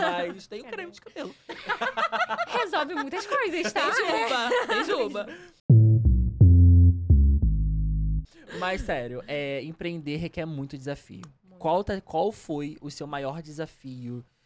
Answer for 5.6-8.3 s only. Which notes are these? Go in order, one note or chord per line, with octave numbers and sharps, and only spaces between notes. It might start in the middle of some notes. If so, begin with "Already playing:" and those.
A2
B1
F2
C#2
G#1